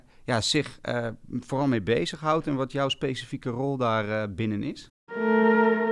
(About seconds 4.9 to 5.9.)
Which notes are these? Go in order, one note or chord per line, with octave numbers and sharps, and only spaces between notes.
A3 A#4